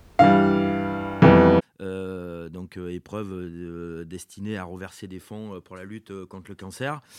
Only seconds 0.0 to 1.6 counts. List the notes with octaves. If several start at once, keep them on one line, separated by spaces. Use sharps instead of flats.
G2 E3 G3 F5
F2 E3 G3 B3